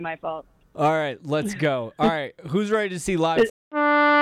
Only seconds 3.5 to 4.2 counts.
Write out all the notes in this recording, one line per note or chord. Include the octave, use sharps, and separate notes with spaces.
D4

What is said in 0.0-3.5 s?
my fault. All right, let's go. All right, who's ready to see live